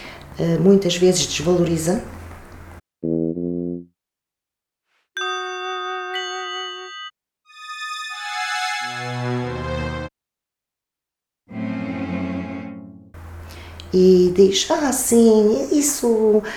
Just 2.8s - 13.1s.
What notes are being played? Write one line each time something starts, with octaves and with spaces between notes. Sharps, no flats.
E2
F2
F#4 D#6 G6
B6 F#7
D#6 A6
F#5 G#5 E6 G#6 A6 C7
B2
D#2 C5
F#2 A2 F3 C4 C#4